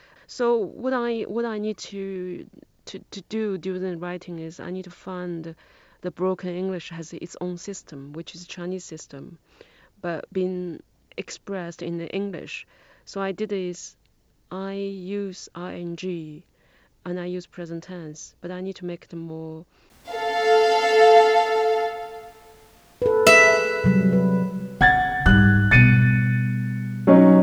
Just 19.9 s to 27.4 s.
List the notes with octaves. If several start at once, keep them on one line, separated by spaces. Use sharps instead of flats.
A4 F5
A4 B4
G#4 B4 E5
C3 F#3 G3
B4
C#3 F#5 G#6 A6
G#2 G3 F#6
B2 G3 A6 C#7 D#7
F#3 C#4 D#4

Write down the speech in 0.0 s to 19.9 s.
So what I what I need to to, to do during writing is I need to find the broken English has its own system, which is Chinese system, but being expressed in the English. So I did is I use ing and I use present tense, but I need to make them more